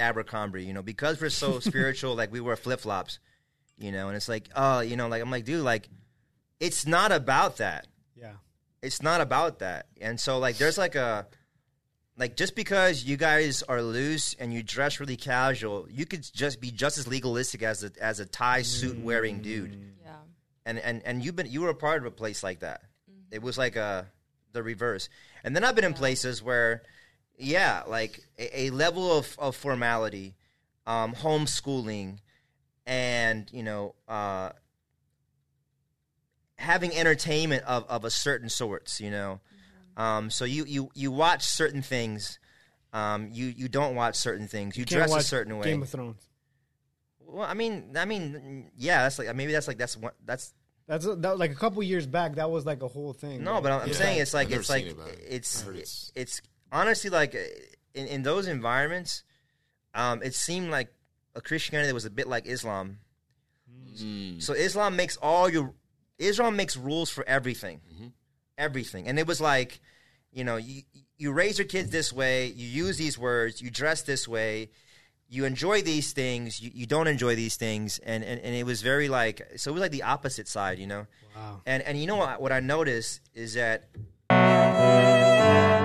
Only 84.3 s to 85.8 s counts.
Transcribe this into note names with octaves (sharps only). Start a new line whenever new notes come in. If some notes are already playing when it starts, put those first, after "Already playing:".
Already playing: B2 F#3 A3
E5
B2 G3 B3 E5
G2 D3 A3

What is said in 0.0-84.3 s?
Abercrombie. You know, because we're so spiritual. Like we wear flip flops. You know, and it's like oh, you know, like I'm like dude, like it's not about that. Yeah. It's not about that. And so like there's like a like just because you guys are loose and you dress really casual, you could just be just as legalistic as a as a tie suit wearing dude Yeah. and and and you've been you were a part of a place like that. It was like a the reverse. And then I've been in places where, yeah, like a, a level of of formality, um, homeschooling, and you know, uh, having entertainment of of a certain sorts. You know, um, so you you you watch certain things. Um, you you don't watch certain things. You, Can't dress a watch certain way. Game of Thrones. well, I mean, I mean, yeah, that's like maybe that's like that's what that's That's that, like a couple years back. That was like a whole thing. No, right? but I'm, I'm Yeah. saying it's like I've never it's like seen it, but it's heard it's, it's- honestly like uh, in, in those environments, um, it seemed like a Christianity that was a bit like Islam. Mm. So Islam makes all your Islam makes rules for everything, everything, and it was like, you know, you you raise your kids this way, you use these words, you dress this way, you enjoy these things, you, you don't enjoy these things, and, and and it was very like so it was like the opposite side, you know. Wow. And and you know what what I noticed is that